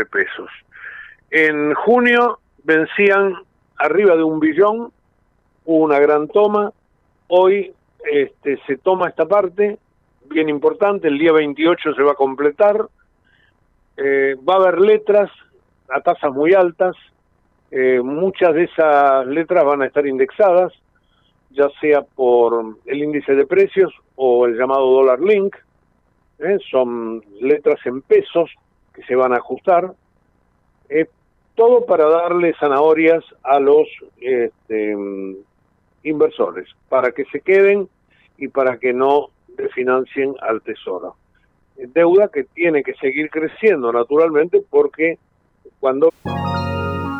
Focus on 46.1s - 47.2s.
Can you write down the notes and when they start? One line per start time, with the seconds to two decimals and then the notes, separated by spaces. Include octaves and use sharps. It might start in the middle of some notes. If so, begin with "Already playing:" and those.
46.25 F#2 C#3 F3 A#3 C#4 G#5
46.35 A#5
46.44 D#6
46.54 F6
47.04 C#4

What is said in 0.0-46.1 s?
de pesos. En junio vencían arriba de un billón, hubo una gran toma, hoy este, se toma esta parte, bien importante, el día 28 se va a completar, eh, va a haber letras a tasas muy altas, eh, muchas de esas letras van a estar indexadas, ya sea por el índice de precios o el llamado dólar link, ¿eh? son letras en pesos que se van a ajustar, todo para darle zanahorias a los este, inversores, para que se queden y para que no financien al tesoro. Deuda que tiene que seguir creciendo naturalmente porque cuando